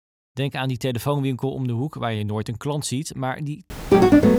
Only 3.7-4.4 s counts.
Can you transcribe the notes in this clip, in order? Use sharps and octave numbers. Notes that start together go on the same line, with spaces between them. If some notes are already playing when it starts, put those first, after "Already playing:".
B2 F#3 A3 G4
F#4
D4
F#3 A3 B3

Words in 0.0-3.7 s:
Denk aan die telefoonwinkel om de hoek waar je nooit een klant ziet, maar die